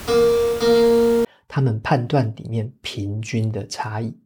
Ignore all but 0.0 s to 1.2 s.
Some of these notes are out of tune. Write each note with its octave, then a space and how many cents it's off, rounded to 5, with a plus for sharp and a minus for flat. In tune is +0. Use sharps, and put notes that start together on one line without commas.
A#3 +10
A#3 +0